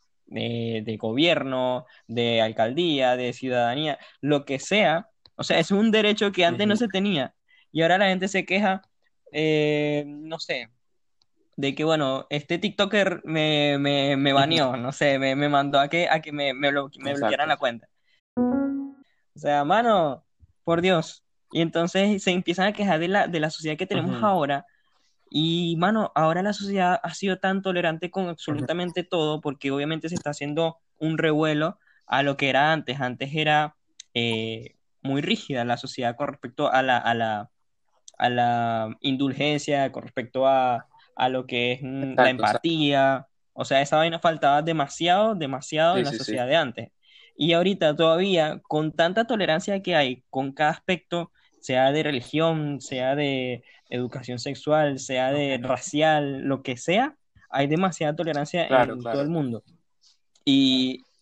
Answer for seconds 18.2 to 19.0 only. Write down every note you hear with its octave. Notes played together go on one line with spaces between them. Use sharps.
B3
C#4